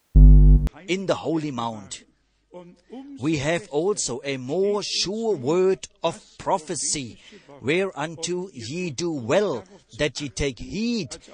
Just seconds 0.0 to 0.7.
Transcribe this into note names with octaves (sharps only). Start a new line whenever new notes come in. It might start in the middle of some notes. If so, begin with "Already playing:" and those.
G1